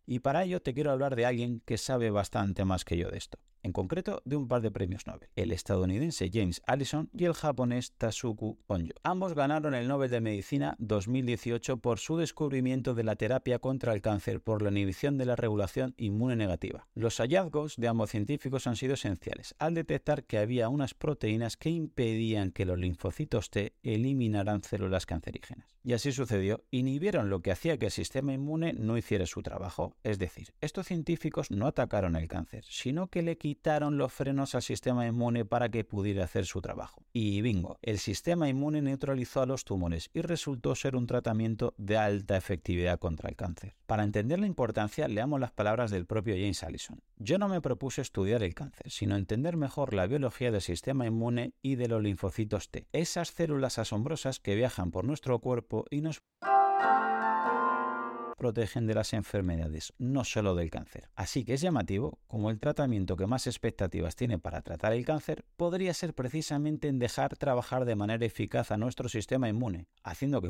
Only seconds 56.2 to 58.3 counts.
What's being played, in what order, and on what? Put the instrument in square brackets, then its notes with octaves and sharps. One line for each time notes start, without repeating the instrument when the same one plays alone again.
[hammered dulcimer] F4 G4 E5
A3 C4 F4 A#5
A5
B2 A#3 C6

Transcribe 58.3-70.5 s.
protegen de las enfermedades, no solo del cáncer. Así que es llamativo como el tratamiento que más expectativas tiene para tratar el cáncer podría ser precisamente en dejar trabajar de manera eficaz a nuestro sistema inmune, haciendo que